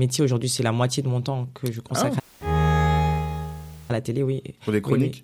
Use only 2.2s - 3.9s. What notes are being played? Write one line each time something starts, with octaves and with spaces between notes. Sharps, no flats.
D#2 G#4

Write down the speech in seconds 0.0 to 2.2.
métier aujourd'hui. C'est la moitié de mon temps que je consacre Ah.